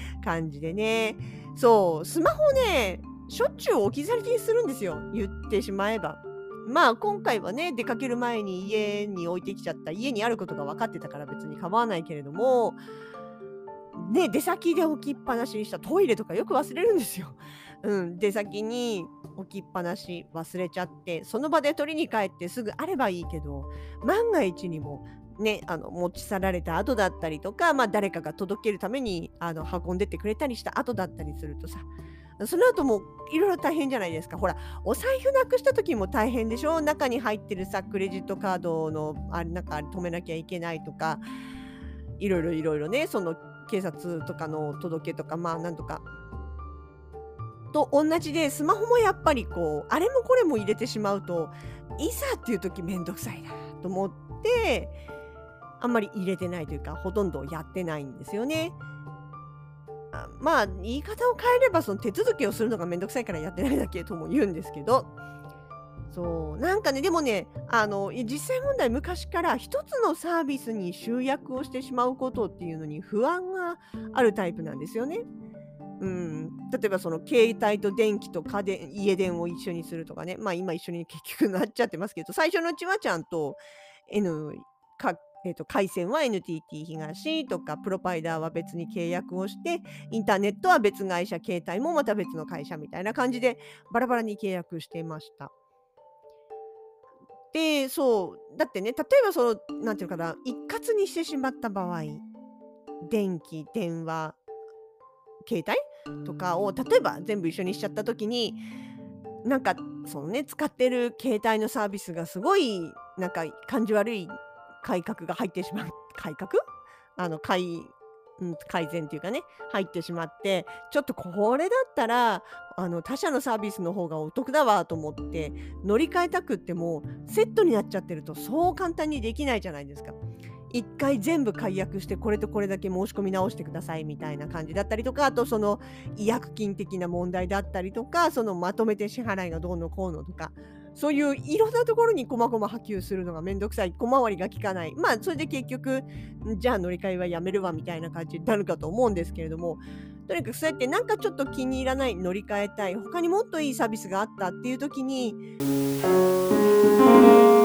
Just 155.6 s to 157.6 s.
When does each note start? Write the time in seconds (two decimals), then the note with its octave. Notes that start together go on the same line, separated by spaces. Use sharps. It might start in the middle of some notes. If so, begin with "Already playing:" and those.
Already playing: C#3
156.04 F#3
156.51 G#3
156.83 G#3
156.99 C4
157.07 A#3
157.15 G#3
157.22 A#3